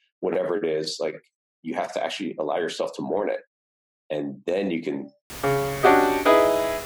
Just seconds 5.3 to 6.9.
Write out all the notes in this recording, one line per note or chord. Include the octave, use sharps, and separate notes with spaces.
C#3
C#4 D4 F#4 G4 D#5
D#4 E4 G#4 B4 D#5